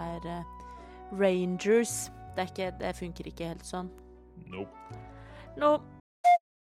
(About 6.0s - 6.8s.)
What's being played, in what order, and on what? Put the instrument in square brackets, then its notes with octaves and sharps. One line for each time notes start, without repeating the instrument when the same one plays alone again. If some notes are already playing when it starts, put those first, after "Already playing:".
[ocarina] F5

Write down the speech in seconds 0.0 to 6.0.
er eh, rangers. Det, er ikke, det funker ikke helt sånn. Nope. No.